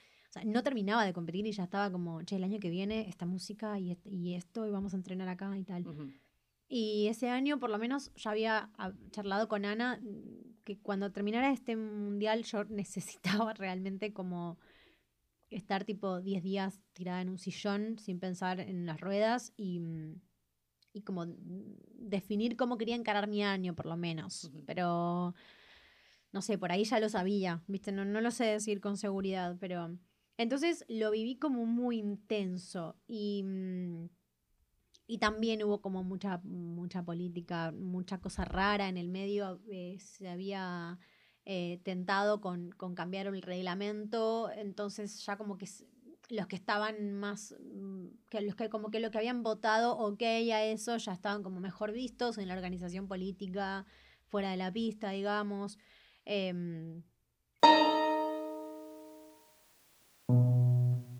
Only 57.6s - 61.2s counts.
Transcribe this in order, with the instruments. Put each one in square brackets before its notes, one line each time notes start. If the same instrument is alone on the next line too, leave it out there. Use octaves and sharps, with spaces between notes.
[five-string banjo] D#4 A4 A#5
[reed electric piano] B2